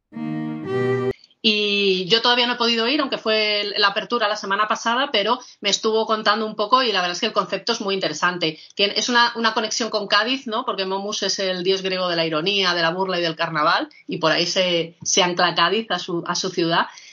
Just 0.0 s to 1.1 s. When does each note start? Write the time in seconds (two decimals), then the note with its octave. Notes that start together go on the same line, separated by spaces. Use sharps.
0.14 D#3 A#3
0.67 B2 G4